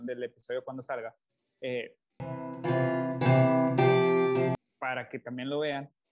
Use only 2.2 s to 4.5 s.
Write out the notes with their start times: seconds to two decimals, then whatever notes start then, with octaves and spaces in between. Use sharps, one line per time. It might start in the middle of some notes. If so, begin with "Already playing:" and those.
Already playing: C3 E3
2.64 C3 E3 F4
3.21 C3 E3
3.78 C3 F3 G4
4.35 C3 F3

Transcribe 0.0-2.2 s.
del episodio cuando salga, eh,